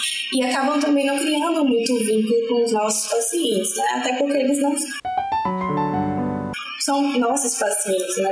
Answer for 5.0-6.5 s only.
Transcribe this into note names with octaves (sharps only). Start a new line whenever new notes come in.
F#5
G5
A5
F#3 B5
C6
D3
A5
G2 F#5
B3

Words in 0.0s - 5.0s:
e acabam também não criando muito vínculo com os nossos pacientes, né? Até porque eles não